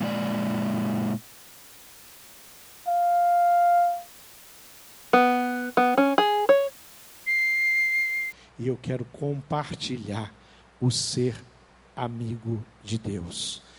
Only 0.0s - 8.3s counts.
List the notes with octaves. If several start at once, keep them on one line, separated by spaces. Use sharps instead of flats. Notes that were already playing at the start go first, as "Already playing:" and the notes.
A#2 G#3 D5
F5
B3
B3
C#4
G#4
C#5
C7